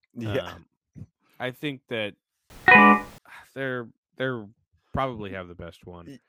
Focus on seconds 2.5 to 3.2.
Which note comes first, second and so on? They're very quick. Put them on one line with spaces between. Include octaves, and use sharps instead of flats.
F#4 B4 G#3 D4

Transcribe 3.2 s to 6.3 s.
they're they're probably have the best one.